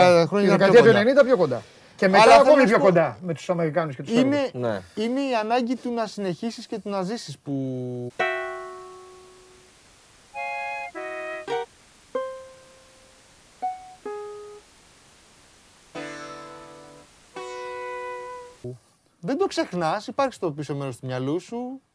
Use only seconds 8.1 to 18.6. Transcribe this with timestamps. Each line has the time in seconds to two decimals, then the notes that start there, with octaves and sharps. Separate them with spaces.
8.19 F#4 E5 F#5 G5
10.35 C#5 F5 G#5
10.94 E4 F#4 D#5
11.48 G4 A#4 F#5
12.15 C5
13.62 F#5
14.05 G#4
15.95 D3 B3 E4
17.36 F#4 B4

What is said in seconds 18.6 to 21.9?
δεν το ξεχνάς, υπάρχει στο πίσω μέρος του μυαλού σου.